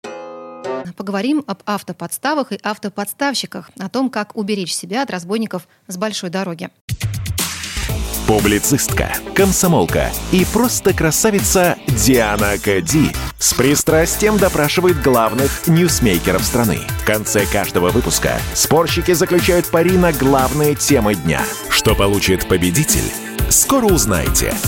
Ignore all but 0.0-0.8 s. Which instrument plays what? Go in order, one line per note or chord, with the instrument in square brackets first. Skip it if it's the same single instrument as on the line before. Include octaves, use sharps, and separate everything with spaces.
[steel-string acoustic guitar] E2 G#4 C5
[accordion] C3 [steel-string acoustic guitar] F#3